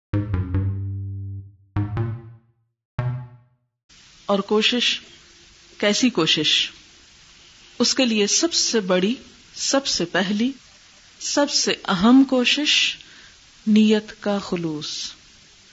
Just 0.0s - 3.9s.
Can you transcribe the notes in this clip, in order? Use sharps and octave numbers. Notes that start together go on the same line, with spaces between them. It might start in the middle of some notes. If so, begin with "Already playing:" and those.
G#2
F#2
G2
G#2
A#2
B2